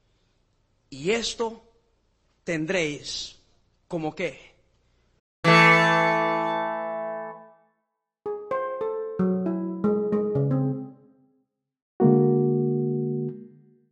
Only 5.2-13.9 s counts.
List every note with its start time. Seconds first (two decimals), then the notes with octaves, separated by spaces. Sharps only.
5.44 E3 A3
8.26 G#4
8.51 C5
8.81 A4
9.19 F#3
9.46 E4
9.84 G#3
10.13 G#3
10.35 C#3
10.51 C4
12.00 D3 G#3 A#3 F#4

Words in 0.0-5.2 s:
Y esto tendréis como qué?